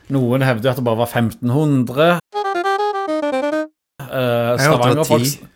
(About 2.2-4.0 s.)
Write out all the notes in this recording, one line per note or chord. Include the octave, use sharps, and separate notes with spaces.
G#4
G4
F4
G4
G#4
G4
D#4
D4
C4
D4
D#4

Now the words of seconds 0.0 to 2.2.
Noen hevder at det bare var 1500.